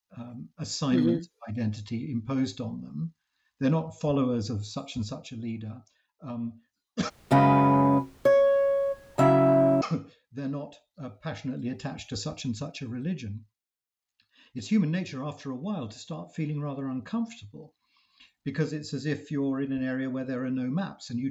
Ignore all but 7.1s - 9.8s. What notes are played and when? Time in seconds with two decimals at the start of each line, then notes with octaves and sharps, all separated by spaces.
7.31 F#2 C#3 G#3 C#4 B4
8.25 C#5
9.18 C#3 F#3 C#4 E4 E5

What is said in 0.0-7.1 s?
um, assignments mm-hmm. of identity imposed on them they're not followers of such and such a leader. Um,